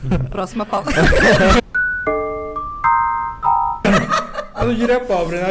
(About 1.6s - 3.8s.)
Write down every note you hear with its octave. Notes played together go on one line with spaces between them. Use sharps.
F#6
D4 A4 D#5 D6 C7
D6
A#5 C6 D#6 E6 G6 C7
G5 G#5 A#5 B5 D#6 E6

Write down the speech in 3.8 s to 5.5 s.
Eu não diria pobre, né?